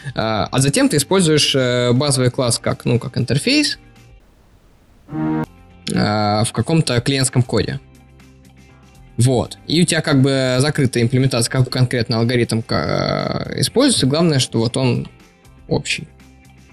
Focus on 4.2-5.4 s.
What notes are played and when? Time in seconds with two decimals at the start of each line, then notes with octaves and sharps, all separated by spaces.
5.10 D#3 A#3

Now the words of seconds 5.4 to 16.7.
в каком-то клиентском коде. Вот. И у тебя как бы закрытая имплементация, как конкретно алгоритм используется. Главное, что вот он общий.